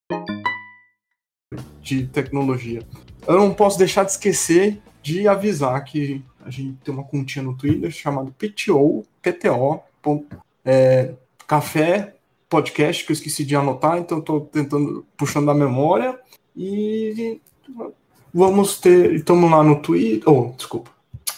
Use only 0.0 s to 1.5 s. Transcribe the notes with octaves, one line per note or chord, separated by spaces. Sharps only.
F3 D#4 G#4
G#2 A6 D7
B5